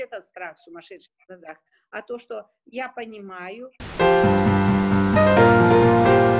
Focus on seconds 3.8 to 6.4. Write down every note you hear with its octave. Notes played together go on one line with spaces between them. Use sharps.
F3 G4 C5
G2
G2
G2
G2
G2 D#5
C5
A#2 F4 A#4
F3
F4 A#4
A#2
A#2 G4 C5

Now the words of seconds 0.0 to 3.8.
этот страх сумасшедший в глазах, а то, что я понимаю,